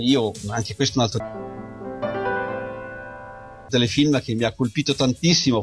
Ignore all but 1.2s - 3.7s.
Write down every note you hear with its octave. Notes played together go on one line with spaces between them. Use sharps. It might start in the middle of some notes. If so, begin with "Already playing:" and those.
Already playing: A2 E5
G3 C4
A2
G3 C4
A2 D5
G4
G3 C4 B4
C5
A2 C5